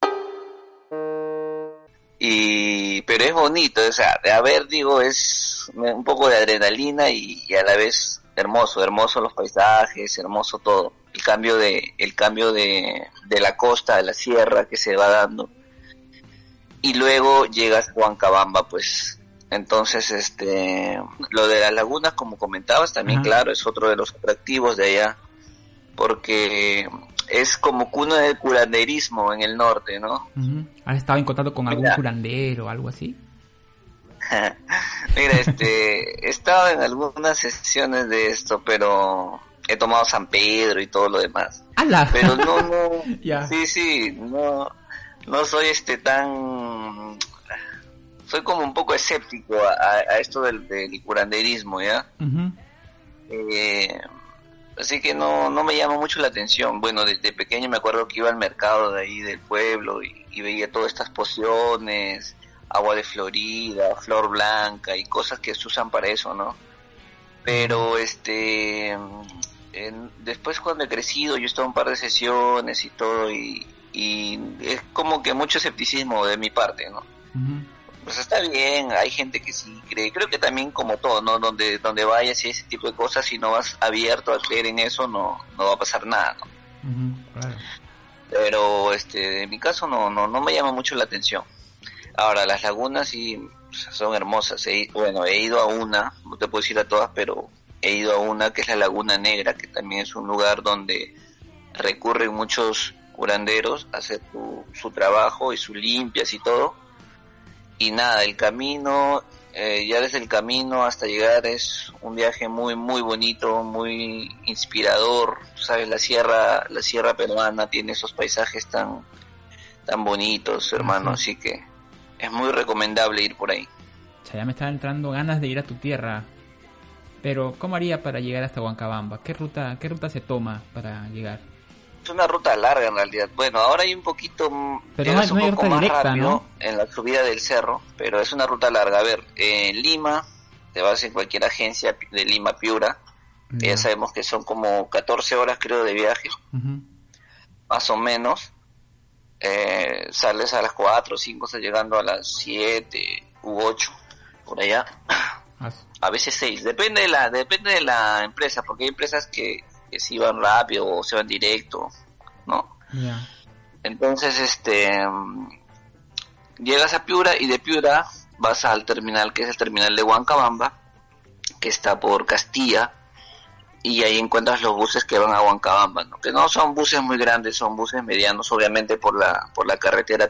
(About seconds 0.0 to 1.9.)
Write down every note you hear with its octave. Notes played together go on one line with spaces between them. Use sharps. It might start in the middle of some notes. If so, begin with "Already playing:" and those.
G4 G#4
D#3